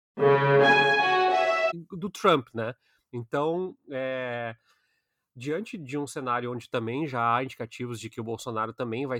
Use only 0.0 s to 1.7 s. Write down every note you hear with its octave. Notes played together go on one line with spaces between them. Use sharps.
C#3
G#5
F#4
E5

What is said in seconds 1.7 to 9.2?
do Trump, né? Então, é, diante de um cenário onde também já há indicativos de que o Bolsonaro também vai